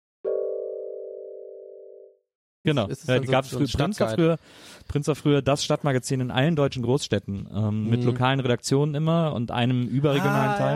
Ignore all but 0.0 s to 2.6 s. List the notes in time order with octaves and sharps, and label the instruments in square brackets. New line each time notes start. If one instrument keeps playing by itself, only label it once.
[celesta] G4 A4 B4 C5 D5 D#5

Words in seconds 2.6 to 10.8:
Genau. Ist Ja, die so- gab's so früher, Prinz war früher, Prinz war früher das Stadtmagazin in allen deutschen Großstädten, ähm, Mhm. mit lokalen Redaktionen immer und einem überregionalen ah, Teil.